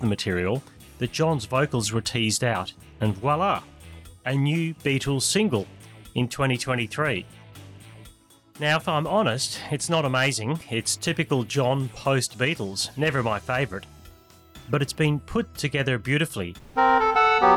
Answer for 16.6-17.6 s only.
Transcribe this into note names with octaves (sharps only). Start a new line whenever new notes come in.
C4 A#4
A4
A4 F#5 E6
F#3 B3 G4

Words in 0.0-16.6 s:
the material that John's vocals were teased out, and voila, a new Beatles single in 2023. Now, if I'm honest, it's not amazing. It's typical John post Beatles, never my favourite. But it's been put together beautifully